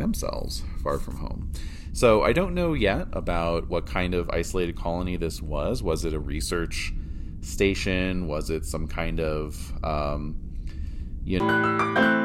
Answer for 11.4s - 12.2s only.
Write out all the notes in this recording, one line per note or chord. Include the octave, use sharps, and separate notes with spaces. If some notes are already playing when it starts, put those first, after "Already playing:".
Already playing: A2 E3 G3
F#6
E6
D6
E3 A3 C4 G6
F#6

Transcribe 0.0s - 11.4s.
themselves far from home. So I don't know yet about what kind of isolated colony this was. Was it a research station? Was it some kind of, um, you